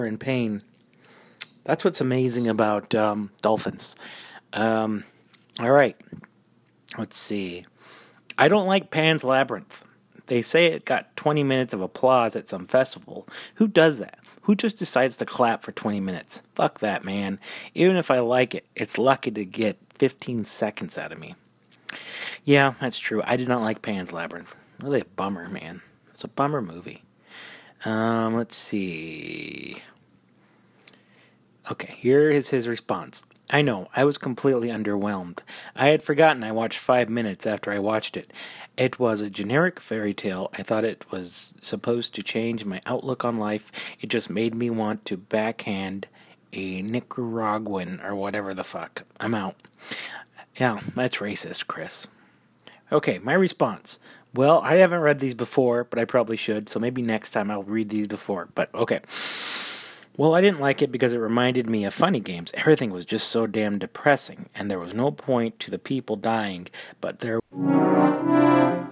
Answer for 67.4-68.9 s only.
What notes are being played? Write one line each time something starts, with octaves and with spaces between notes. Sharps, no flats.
C3 D#3 F#3 C#4
C4 D4
C3 F3 D4 E4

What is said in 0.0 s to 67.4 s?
in pain. That's what's amazing about um, dolphins. Um, all right. Let's see. I don't like Pan's Labyrinth. They say it got 20 minutes of applause at some festival. Who does that? Who just decides to clap for 20 minutes? Fuck that, man. Even if I like it, it's lucky to get 15 seconds out of me. Yeah, that's true. I did not like Pan's Labyrinth. Really a bummer, man. It's a bummer movie. Um, let's see. Okay, here is his response. I know, I was completely underwhelmed. I had forgotten I watched five minutes after I watched it. It was a generic fairy tale. I thought it was supposed to change my outlook on life. It just made me want to backhand a Nicaraguan or whatever the fuck. I'm out. Yeah, that's racist, Chris. Okay, my response. Well, I haven't read these before, but I probably should, so maybe next time I'll read these before. But okay. Well, I didn't like it because it reminded me of funny games. Everything was just so damn depressing, and there was no point to the people dying, but there